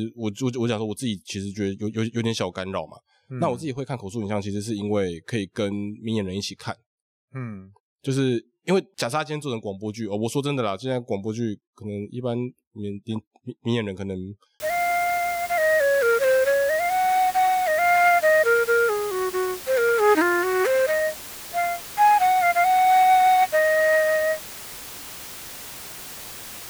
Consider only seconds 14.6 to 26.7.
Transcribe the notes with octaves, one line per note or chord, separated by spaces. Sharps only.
D#5
F5
F5
D#5
C#5
A#4
C#5
C5
C#5
D#5
F5
F#5
F#5
D#5
F5
D#5
A#4
A#4
G#4
F#4
F#4
C5
A#4
G#4
D#4
F4
F#4
C5
D#5
F5
G#5
F#5
F5
F5
F#5
D#5